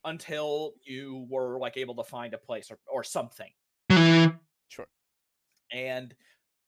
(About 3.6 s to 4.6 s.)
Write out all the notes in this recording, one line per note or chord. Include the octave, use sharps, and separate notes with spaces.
F#3
E3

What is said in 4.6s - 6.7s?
Sure. And